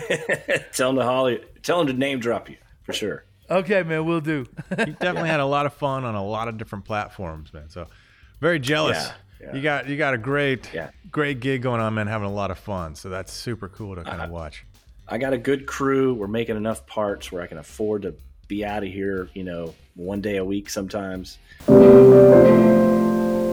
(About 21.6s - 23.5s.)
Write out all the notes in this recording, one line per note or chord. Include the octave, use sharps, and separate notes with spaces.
C3 E3 G3 B3 D5
D5
F3 A3 C5